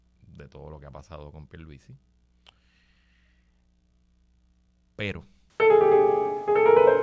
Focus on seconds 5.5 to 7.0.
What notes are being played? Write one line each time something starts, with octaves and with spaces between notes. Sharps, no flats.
A4
G#4
G4
G#4
G#4
A4
A#4
B4
C5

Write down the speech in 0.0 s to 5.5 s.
de todo lo que ha pasado con Pierluisi. Pero